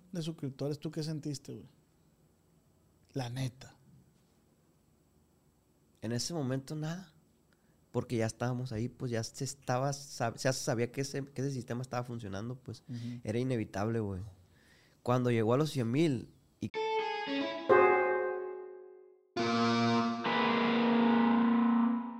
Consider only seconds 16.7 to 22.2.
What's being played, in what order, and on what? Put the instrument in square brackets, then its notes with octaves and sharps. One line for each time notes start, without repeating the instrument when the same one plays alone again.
[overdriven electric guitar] A4
G#4
C#4
E4
[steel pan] F#4 G#4 C5
[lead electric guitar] A#3 F4
[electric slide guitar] A#3 C4 G#4 B4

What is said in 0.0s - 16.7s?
de suscriptores, ¿tú qué sentiste, güey? La neta. En ese momento nada. Porque ya estábamos ahí, pues ya se estaba, sab- se sabía que ese, que ese sistema estaba funcionando, pues era inevitable, güey. Cuando llegó a los 100 mil y